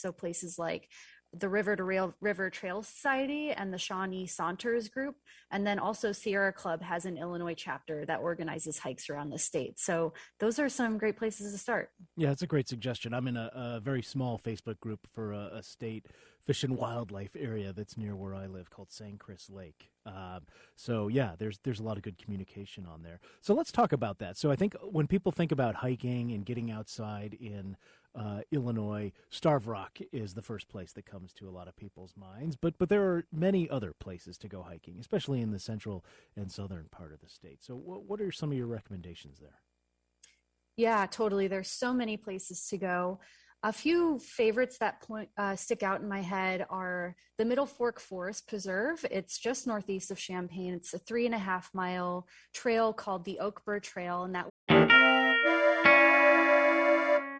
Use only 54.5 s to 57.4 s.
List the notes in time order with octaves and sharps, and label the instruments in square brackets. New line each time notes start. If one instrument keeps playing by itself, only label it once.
[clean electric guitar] D#2 D#3 E3 [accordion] A3 D4 G4
[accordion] C4 E5 [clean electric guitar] A#4
[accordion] E4 D5 F5
[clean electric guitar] C#4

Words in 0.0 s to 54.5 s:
So places like the River to Rail River Trail Society and the Shawnee Saunters Group. And then also Sierra Club has an Illinois chapter that organizes hikes around the state. So those are some great places to start. Yeah, it's a great suggestion. I'm in a, a very small Facebook group for a, a, state fish and wildlife area that's near where I live called Sangchris Lake. Um, so yeah, there's there's a lot of good communication on there. So let's talk about that. So I think when people think about hiking and getting outside in uh, Illinois, Starved Rock is the first place that comes to a lot of people's minds. But but there are many other places to go hiking, especially in the central and southern part of the state. So what what are some of your recommendations there? Yeah, totally. There's so many places to go. A few favorites that point, uh, stick out in my head are the Middle Fork Forest Preserve. It's just northeast of Champaign. It's a three and a half mile trail called the Oak Burr Trail, and that